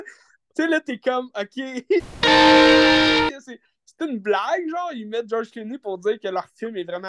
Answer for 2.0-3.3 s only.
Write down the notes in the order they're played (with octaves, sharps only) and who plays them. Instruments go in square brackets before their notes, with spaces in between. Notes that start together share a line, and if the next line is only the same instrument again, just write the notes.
[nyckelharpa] D#4 C5 [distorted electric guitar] A#4 A5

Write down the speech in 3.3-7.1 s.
c'est une blague, genre, ils mettent George Clooney pour dire que leur film est vraiment